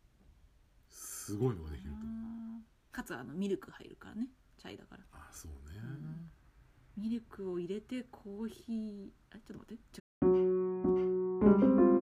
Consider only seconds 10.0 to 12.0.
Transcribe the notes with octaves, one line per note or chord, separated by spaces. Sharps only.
F#3
F#3
G#3
G3
C4
F4